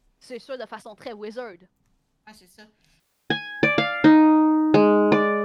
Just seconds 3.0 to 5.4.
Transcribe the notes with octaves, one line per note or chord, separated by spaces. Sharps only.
G#5
D5
F5
D#4
G#3
D5